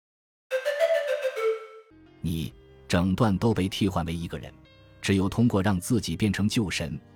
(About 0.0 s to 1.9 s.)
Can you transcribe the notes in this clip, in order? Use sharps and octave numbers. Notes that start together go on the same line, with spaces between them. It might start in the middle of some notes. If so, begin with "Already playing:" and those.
C5
D5
E5
D5
C5
C5
A4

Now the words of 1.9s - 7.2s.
你整段都被替换为一个人，只有通过让自己变成旧神，